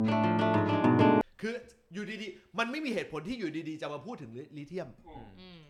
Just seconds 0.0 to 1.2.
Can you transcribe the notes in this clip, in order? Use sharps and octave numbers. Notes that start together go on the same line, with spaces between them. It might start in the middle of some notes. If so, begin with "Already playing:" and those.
Already playing: A2
A3 D4
F3
A3 D4
G#2
G#3 D4
G#2 B2
G#3 A3 D4